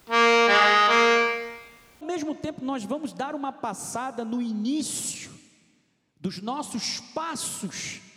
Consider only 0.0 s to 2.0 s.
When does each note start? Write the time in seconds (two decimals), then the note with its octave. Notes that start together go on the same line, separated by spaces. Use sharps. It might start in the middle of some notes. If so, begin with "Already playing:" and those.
0.10 A#3
0.48 G#3
0.88 A#3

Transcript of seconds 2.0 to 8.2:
mesmo tempo, nós vamos dar uma passada no início dos nossos passos